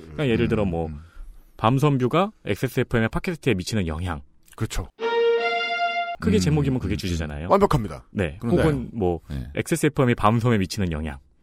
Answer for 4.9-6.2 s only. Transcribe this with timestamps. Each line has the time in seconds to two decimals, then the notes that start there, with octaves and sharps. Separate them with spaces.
5.01 A#4
5.40 F5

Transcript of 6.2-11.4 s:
그게 음, 제목이면 그게 주제잖아요. 완벽합니다. 네. 그런데- 혹은 뭐 네. XSFM이 밤섬에 미치는 영향.